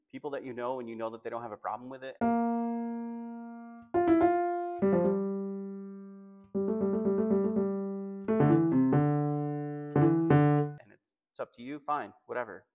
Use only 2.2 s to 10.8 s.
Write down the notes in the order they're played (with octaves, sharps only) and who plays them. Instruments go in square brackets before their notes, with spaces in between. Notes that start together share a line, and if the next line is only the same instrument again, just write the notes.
[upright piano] A#3
F4
E4
F4
G3
F3
G3
G3
A3
G3
A3
G3
A3
G3
A3
G3
A3
D3
E3
C3
D3
D3
E3
D3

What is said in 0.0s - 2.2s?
people that you know and you know that they don't have a problem with it